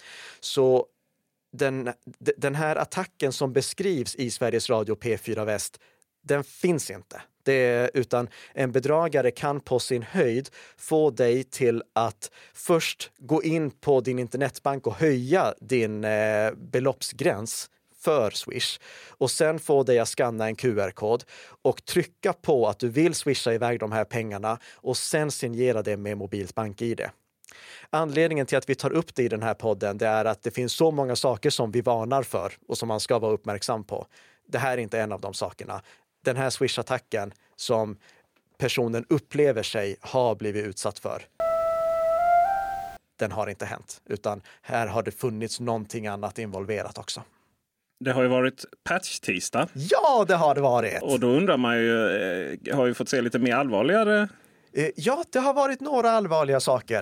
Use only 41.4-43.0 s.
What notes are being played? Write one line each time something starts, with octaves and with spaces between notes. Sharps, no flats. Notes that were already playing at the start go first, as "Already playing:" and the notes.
Already playing: E5
F5
G5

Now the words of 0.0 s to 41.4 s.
Så den, den här attacken som beskrivs i Sveriges Radio P4 Väst, den finns inte. Det, utan en bedragare kan på sin höjd få dig till att först gå in på din internetbank och höja din eh, beloppsgräns för Swish och sen få dig att skanna en QR-kod och trycka på att du vill swisha iväg de här pengarna och sen signera det med mobilt BankID. Anledningen till att vi tar upp det i den här podden, det är att det finns så många saker som vi varnar för och som man ska vara uppmärksam på. Det här är inte en av de sakerna. Den här Swish-attacken som personen upplever sig ha blivit utsatt för,